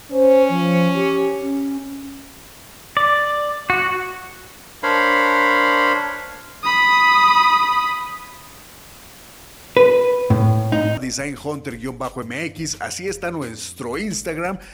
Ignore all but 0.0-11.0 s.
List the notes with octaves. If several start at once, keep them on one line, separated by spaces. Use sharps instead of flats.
C#4 C5
F3
G4
C#4
D5
F#4
D4 A#4 C5 C#5 F5 B5
B5 D#6
B4
A2
D#4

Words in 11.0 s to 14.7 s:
designhunter-mx. Así está nuestro Instagram.